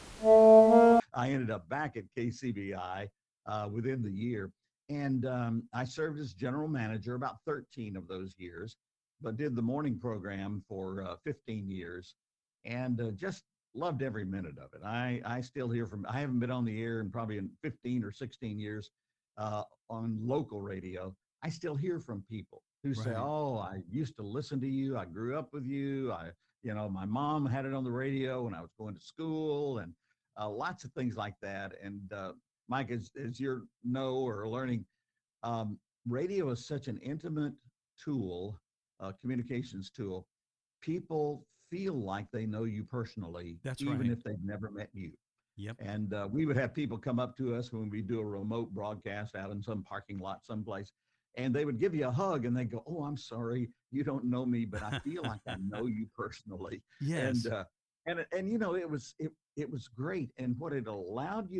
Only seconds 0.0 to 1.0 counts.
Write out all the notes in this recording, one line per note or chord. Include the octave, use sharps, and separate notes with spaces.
A3
A#3